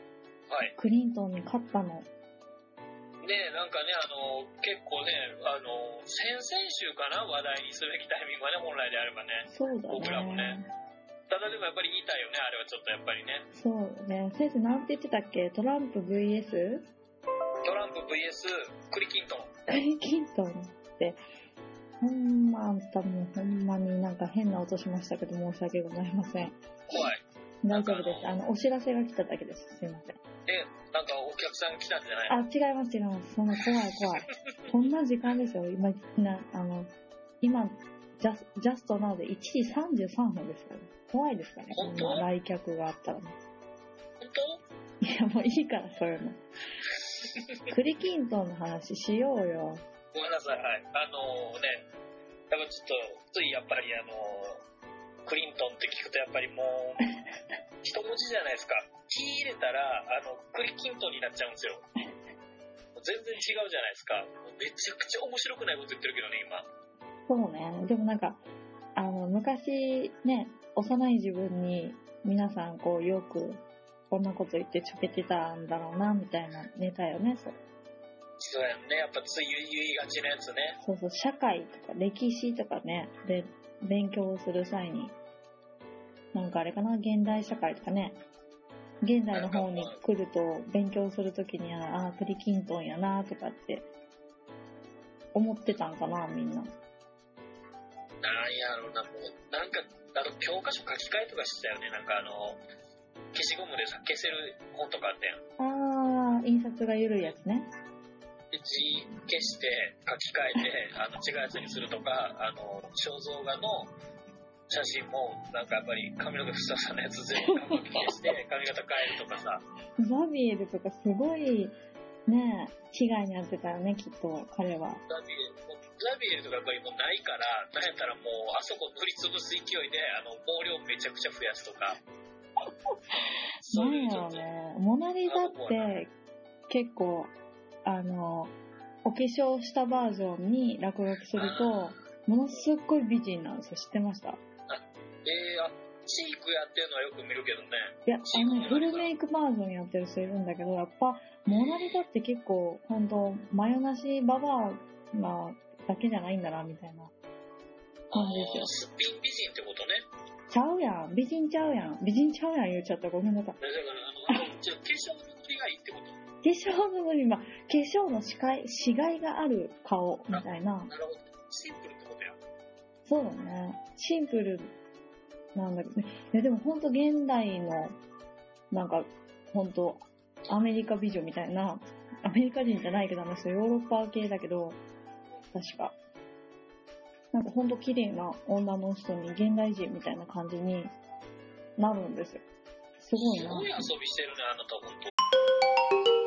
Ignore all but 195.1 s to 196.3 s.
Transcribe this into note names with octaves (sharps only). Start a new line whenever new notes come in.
C6
C5
C5
G5
A#5
G4
A#4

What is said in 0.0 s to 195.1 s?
はい。クリントンに勝ったの。ねなんかね、あの、結構ね、あの、先々週かな、話題にすべきタイミングはね、本来であればね。そうだね。僕らもねただでもやっぱり言いたいよね、あれはちょっとやっぱりね。そうね。先生なんて言ってたっけ？トランプ VS? トランプ VS クリキントン。クリキントンって、ほんまあんたもほんまになんか変な音しましたけど申し訳ございません。怖い。大丈夫です。あの、お知らせが来ただけです。すいません。で、なんかお客さん来たんじゃないあ、違います違います。そんな怖い怖い。こんな時間ですよ。今、な、あの、今、ジャスジャストなので1時33分ですからね。怖いですからね。こん来客があったらね。本当？いや、もういいから、そういうの。クリキントンの話しようよ。ごめんなさい、はい。あのね、やっぱちょっと、ついやっぱりあのクリントンって聞くとやっぱりもう、一文字じゃないですか。キー入れたら、あの、クリキントンになっちゃうんですよ。全然違うじゃないですか。めちゃくちゃ面白くないこと言ってるけどね、今。そうね。でもなんか、あの、昔ね、幼い自分に皆さんこうよくこんなこと言ってちょけてたんだろうな、みたいなネタよね。そうそうやんね。やっぱつい言いがちなやつね。そうそう、社会とか歴史とかね、で、勉強する際に、なんかあれかな、現代社会とかね、現代の方に来ると勉強するときには、ああー、クリキントンやなとかって思ってたんかな、みんな。なんやろな、もう、なんか、あの、教科書書き換えとかしてたよね。なんかあの、消しゴムでさ、消せる本とかあったやん。あー、印刷が緩いやつね。で字消して書き換えて、あの、違うやつにするとか、あの、肖像画の写真も、なんかやっぱり髪の毛ふさふさのやつ全部書き消して、 髪型変えるとかさ、ザビエルとかすごい、ね、被害に遭ってたよね、きっと、彼は。ザビエル、ザビエルとかやっぱりもうないから、なんやったらもう、あそこ塗りつぶす勢いで、あの、毛量めちゃくちゃ増やすとか。そうないうね。モナリザって、結構、あの、お化粧したバージョンに落書きすると、ものすっごい美人なんですよ。知ってました？えー、あ、チークやってるのはよく見るけどね。いや、あの、フルメイクバージョンやってる人いるんだけど、やっぱ、モナリザって結構、ほんと、マヨなしババアなだけじゃないんだな、みたいな感じですよ。すっぴん美人ってことね。ちゃうやん。美人ちゃうやん。美人ちゃうやん言っちゃった。ごめんなさい。だから、あの、じゃあ化粧の塗りがいいってこと化粧の塗り、まあ、化粧の視界、視界がある顔、みたいな。なるほど。シンプルってことや。そうだね。シンプルなんだけどね。いや、でもほんと現代の、なんか、ほんと、アメリカ美女みたいな、アメリカ人じゃないけど、あの人ヨーロッパ系だけど、確か。なんかほんと綺麗な女の人に現代人みたいな感じになるんですよ。すごいな。すごい遊びしてるね、あなた、本当。